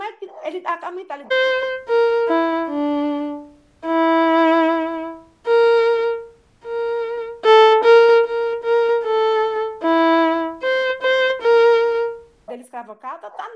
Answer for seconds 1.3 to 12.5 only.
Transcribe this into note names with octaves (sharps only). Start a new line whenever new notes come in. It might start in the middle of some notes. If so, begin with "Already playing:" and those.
Already playing: C5
A#4
E4
D4
E4
A#4
A#4
A4
A#4
A#4
A#4
A4
E4
C5
C5
A#4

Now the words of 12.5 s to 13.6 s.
dele escravocrata está